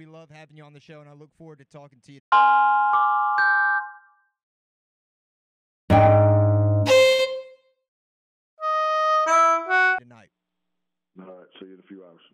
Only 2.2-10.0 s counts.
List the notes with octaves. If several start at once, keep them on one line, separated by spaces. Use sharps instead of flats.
G#5 C6 F6
D6
G6
G#2 D4 G5
C5
D#5
E4
F#4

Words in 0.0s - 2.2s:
We love having you on the show, and I look forward to talking to you